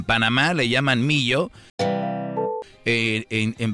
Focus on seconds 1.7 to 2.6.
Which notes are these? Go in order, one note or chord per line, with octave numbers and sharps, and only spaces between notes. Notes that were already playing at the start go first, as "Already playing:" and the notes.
C3 E3 G3 B4 F5 G5
F5
A4 B4 A5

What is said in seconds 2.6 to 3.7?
eh, en,